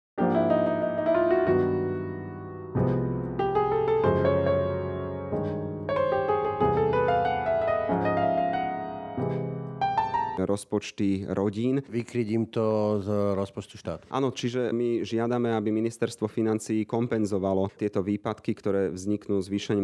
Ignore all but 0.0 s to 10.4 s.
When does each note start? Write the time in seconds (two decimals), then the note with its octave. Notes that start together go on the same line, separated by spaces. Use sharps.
0.18 G#2 F3 A#3 D4 G4
0.35 E4
0.50 D#4
0.66 D#4
0.82 D#4
0.98 D#4
1.06 E4
1.14 F4
1.31 F#4
1.46 G2 D#3 F#3 B3 F#4
2.75 C2 C3 F3 G#3 B3
3.39 G4
3.55 G#4
3.72 A4
3.88 A4
4.03 F#2 C#3 F3 G#3 C5
4.25 C#5
4.46 C#5
5.32 G2 D#3 G#3
5.89 C#5
5.96 C5
6.12 G4
6.28 G#4
6.45 G#4
6.60 E2 C3 E3 G3 G#4
6.77 A4
6.93 B4
7.08 F5
7.25 F#5
7.46 E5
7.61 E5
7.67 D#5
7.89 G#2 F3 G#3 C#4
8.05 D#5
8.17 F5
8.22 E5
8.37 F5
8.53 F#5
9.17 C3 E3 G#3
9.81 G5
9.98 A5
10.14 A#5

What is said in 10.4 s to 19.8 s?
rozpočty rodín. Vykryť to z rozpočtu štátu. Áno, čiže my žiadame, aby ministerstvo financí kompenzovalo tieto výpadky, ktoré vzniknú zvýšením